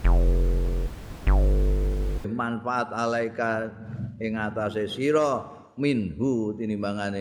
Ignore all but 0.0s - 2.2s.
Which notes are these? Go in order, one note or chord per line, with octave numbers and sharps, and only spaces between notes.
F1
G1